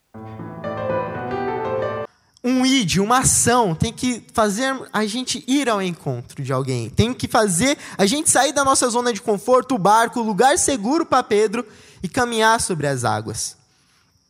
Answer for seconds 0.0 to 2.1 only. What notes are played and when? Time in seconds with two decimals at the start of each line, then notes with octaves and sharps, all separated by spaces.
0.14 A2
0.39 E3
0.64 A2 D5
0.77 C5
0.89 E3 B4
1.14 B2 F#4
1.31 G4
1.48 A4
1.65 A2 C5
1.82 D5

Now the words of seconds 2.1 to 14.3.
um id, uma ação, tem que fazer a gente ir ao encontro de alguém. Tem que fazer a gente sair da nossa zona de conforto, o barco, o lugar seguro para Pedro e caminhar sobre as águas.